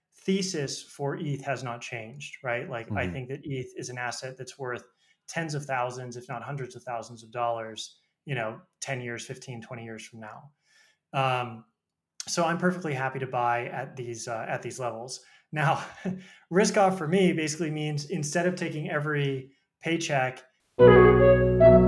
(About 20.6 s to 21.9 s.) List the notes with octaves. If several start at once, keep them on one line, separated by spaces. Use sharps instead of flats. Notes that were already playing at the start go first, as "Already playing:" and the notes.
B1 B2 F#3 B4
G#4
F#4
G#4
C#5
B1 B2 F#3 E5